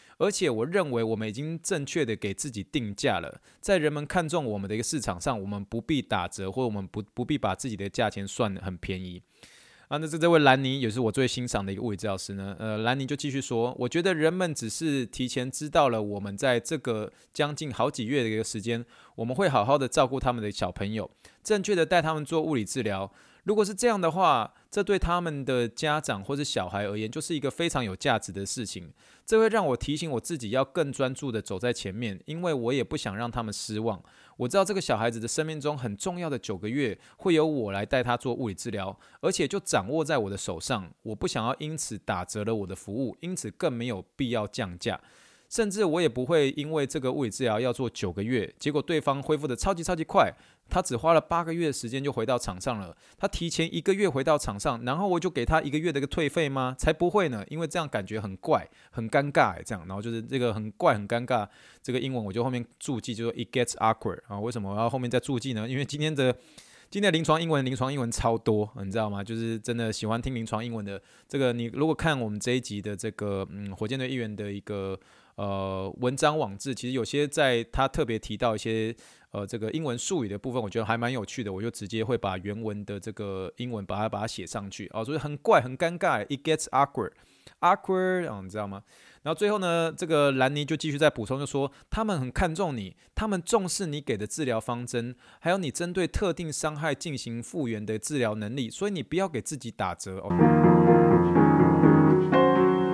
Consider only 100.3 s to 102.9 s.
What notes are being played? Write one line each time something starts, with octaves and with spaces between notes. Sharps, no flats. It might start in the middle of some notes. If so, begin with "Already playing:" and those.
Already playing: F2
D#3 A#3 F4
F2
D#3 A#3 F4
F2
D#3 G#3 C#4
F2
D#3 G#3 C#4
F#3
C#4 F#4 C5
F#3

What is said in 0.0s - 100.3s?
而且我认为我们已经正确的给自己定价了，在人们看中我们的一个市场上，我们不必打折，或我们不不必把自己的价钱算得很便宜。啊，那这这位兰尼也是我最欣赏的一个物理治疗师呢。呃，兰尼就继续说，我觉得人们只是提前知道了，我们在这个将近好几月的一个时间，我们会好好的照顾他们的小朋友，正确的带他们做物理治疗。如果是这样的话，这对他们的家长或者小孩而言，就是一个非常有价值的事情。这会让我提醒我自己要更专注的走在前面，因为我也不想让他们失望。我知道这个小孩子的生命中很重要的九个月，会由我来带他做物理治疗，而且就掌握在我的手上。我不想要因此打折了我的服务，因此更没有必要降价。甚至我也不会因为这个物理治疗要做九个月，结果对方恢复得超级超级快，他只花了八个月的时间就回到场上了。他提前一个月回到场上，然后我就给他一个月的一个退费吗？才不会呢，因为这样感觉很怪，很尴尬，这样，然后就是这个很怪很尴尬，这个英文我就后面注记就说 it gets awkward 啊，为什么我要后面再注记呢？因为今天的。今天临床英文，临床英文超多，你知道吗？就是真的喜欢听临床英文的这个，你如果看我们这一集的这个，嗯，火箭队议员的一个呃文章网志，其实有些在他特别提到一些 呃这个英文术语的部分，我觉得还蛮有趣的，我就直接会把原文的这个英文把它把它写上去哦，所以很怪很尴尬，it gets awkward，awkward，哦，你知道吗？然后最后呢，这个兰尼就继续再补充，就说他们很看重你，他们重视你给的治疗方针，还有你针对特定伤害进行复原的治疗能力，所以你不要给自己打折哦。